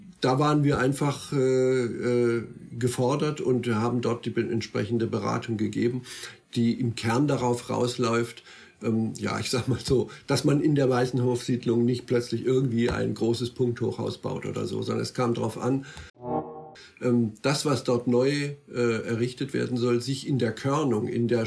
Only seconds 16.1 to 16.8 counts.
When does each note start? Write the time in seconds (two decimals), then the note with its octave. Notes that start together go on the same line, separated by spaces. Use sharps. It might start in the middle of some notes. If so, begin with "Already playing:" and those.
16.17 B2
16.21 E2
16.24 D#3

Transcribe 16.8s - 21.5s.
ähm, das, was dort neu äh, errichtet werden soll, sich in der Körnung, in der